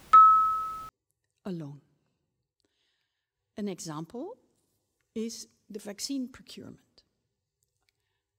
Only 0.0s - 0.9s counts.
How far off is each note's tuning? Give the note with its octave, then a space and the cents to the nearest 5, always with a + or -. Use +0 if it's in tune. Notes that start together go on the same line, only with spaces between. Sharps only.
E6 -35